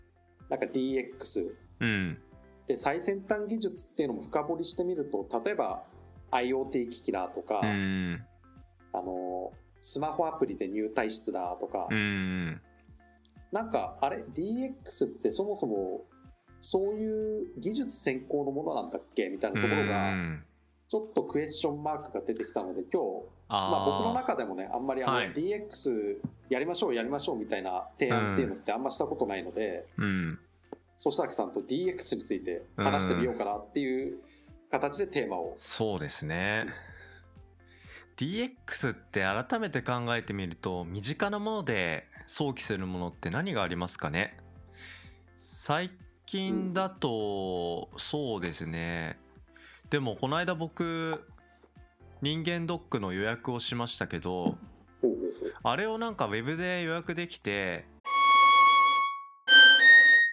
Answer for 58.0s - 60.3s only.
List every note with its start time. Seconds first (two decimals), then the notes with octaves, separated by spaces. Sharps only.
58.11 C#6
59.50 G6
59.82 A#6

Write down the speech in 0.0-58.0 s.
なんか DX うん。で最先端技術っていうのも深掘りしてみると例えば IoT 機器だとか、うん。あのスマホアプリで入退室だとか、うん。なんかあれ？DX ってそもそも そういう技術先行のものなんだっけ？みたいなところうがん。ちょっとクエスチョンマークが出てきたので今日まあ、僕の中でもねあんまりあの、はい。DX やりましょうやりましょうみたいな提案っていうのってあんましたことないので、うん。粗崎さんと DX について話してみようかなっていう 形でテーマを、そうですね。DX って改めて考えてみると身近なもので想起するものって何がありますかね？最近だとそうですねでもこの間僕人間ドックの予約をしましたけどあれをなんかウェブで予約できて